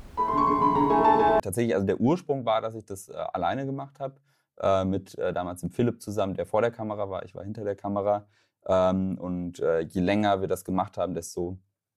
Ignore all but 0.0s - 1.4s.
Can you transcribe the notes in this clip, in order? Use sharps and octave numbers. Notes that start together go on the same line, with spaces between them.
A3 B5
C6
D3 C#6
D3 C6
D3 B5
D3 A#5
A3 G#5
A3 A5
A3 G#5